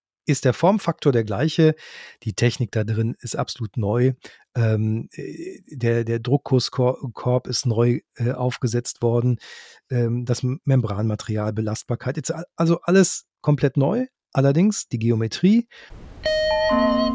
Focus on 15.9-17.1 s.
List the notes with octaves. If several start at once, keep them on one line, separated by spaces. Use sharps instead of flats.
D#5
A5
A#3 C4 C6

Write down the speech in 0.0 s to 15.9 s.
ist der Formfaktor der gleiche. Die Technik da drin ist absolut neu. Ähm, äh, der, der Druckkurskorb ist neu äh, aufgesetzt worden. Ähm, das Membranmaterial, Belastbarkeit, ist also alles komplett neu. Allerdings die Geometrie,